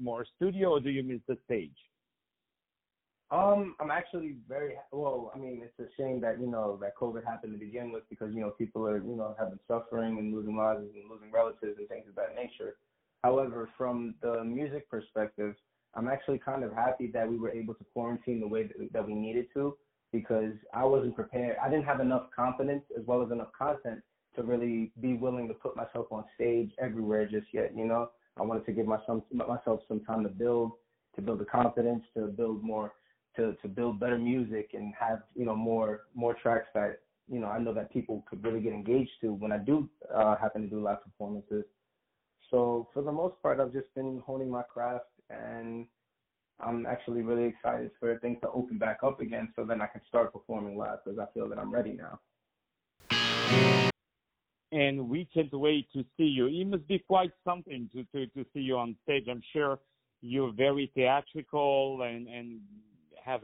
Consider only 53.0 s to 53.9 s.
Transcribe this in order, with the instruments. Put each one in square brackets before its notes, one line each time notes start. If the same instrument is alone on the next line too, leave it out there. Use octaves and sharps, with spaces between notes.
[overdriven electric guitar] A#2 G#4
[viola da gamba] A2 C3 F#3 [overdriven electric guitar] B3 D#4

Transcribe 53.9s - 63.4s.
And we can't wait to see you. It must be quite something to to to see you on stage. I'm sure you're very theatrical and and have